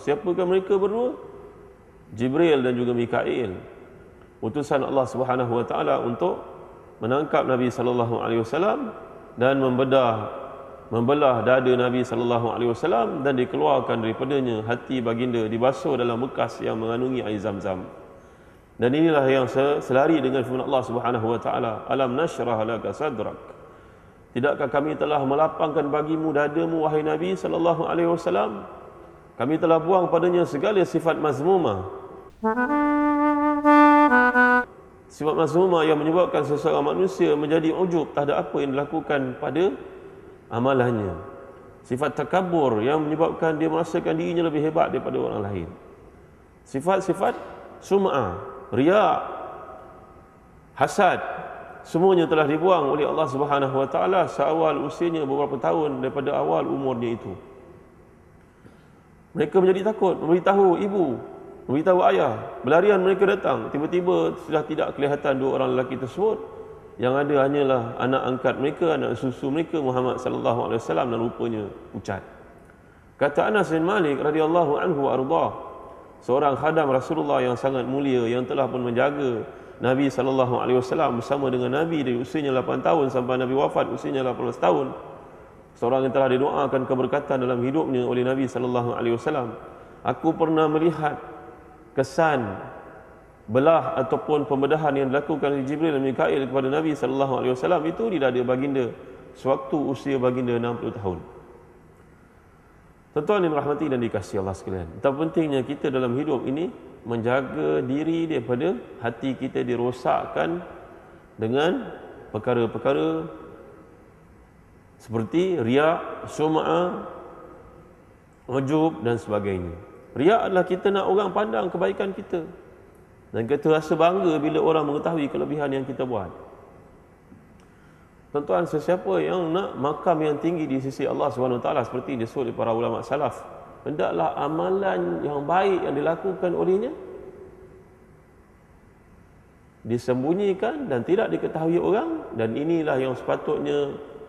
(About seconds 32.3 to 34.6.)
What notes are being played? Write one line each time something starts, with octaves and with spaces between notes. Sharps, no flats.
A3
B3
D4
D4
B3
B3